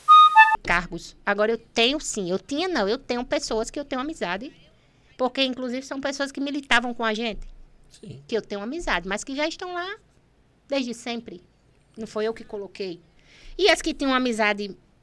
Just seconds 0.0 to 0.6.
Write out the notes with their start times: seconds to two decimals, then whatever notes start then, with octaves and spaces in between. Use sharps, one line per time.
0.09 D#6
0.36 A5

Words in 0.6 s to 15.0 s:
cargos. Agora eu tenho sim. Eu tinha não. Eu tenho pessoas que eu tenho amizade. Porque, inclusive, são pessoas que militavam com a gente. Sim. Que eu tenho amizade. Mas que já estão lá desde sempre. Não foi eu que coloquei. E as que tinham amizade